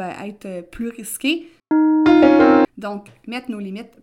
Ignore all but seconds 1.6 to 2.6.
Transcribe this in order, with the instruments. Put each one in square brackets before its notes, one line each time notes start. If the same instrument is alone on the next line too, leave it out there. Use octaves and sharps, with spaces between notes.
[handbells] D#4
[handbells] D#4 [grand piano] F4
[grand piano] C#4
[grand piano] C4 [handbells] A#4